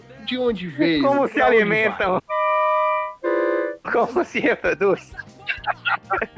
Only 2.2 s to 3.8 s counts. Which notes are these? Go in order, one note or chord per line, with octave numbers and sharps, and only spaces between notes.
D#5 B5 D6
E4 F4 G#4 B4 C5 D5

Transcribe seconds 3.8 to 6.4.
Como se reproduz?